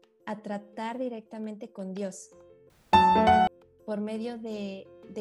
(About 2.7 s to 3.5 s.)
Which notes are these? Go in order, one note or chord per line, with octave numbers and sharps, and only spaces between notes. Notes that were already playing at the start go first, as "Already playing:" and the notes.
F#3 A5
A3
F#5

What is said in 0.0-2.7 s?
a tratar directamente con Dios